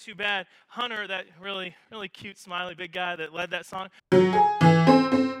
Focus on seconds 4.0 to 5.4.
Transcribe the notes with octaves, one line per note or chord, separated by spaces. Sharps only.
F#3
G#4
E3
C4
C4